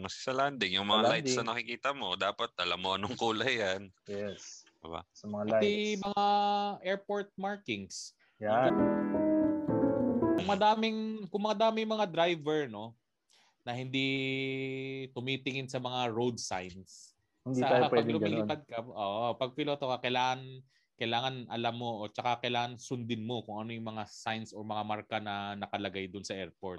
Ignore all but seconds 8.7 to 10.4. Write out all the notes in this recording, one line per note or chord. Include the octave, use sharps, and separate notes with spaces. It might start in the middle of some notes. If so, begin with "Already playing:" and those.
Already playing: E3 G#3 B3 E4 G4
D4
D#4
D4
A2 E3 A3 C4 D4
C#4
B3
A#3
E4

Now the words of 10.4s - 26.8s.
Kung madaming kung madaming mga driver no na hindi tumitingin sa mga road signs. Hindi sa tayo pag pwedeng ganun. lumilipad ka, oo, pag piloto ka kailangan kailangan alam mo o tsaka kailangan sundin mo kung ano yung mga signs o mga marka na nakalagay dun sa airport.